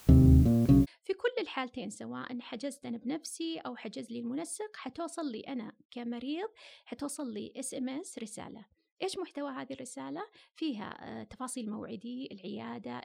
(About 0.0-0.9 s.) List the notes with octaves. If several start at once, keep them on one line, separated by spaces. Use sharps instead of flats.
D1 D#2 C3
A#2
B1 C#3